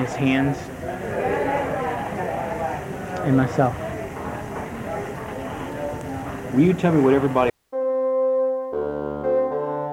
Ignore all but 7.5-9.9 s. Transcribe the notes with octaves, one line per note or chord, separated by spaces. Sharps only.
C4
D2
C4
D3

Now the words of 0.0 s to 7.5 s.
his hands. And myself. Will you tell me what everybody